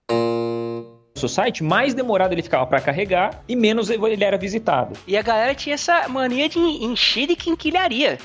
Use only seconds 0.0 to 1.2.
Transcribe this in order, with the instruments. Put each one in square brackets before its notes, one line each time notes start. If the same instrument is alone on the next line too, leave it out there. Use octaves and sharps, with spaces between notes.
[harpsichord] A#2 A#5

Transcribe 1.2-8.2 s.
seu site, mais demorado ele ficava pra carregar e menos ele era visitado. E a galera tinha essa mania de encher de quinquilharia.